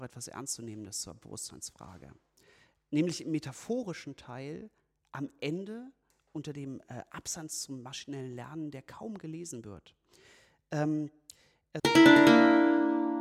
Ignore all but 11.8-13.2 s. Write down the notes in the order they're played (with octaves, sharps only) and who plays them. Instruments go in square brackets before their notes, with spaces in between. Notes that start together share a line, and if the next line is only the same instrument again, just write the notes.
[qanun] A#4
E4
D4
A#4
A#3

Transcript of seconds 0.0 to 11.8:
auch etwas Ernstzunehmendes zur Bewusstseinsfrage. Nämlich im metaphorischen Teil am Ende unter dem äh, Absatz zum maschinellen Lernen, der kaum gelesen wird. Ähm, er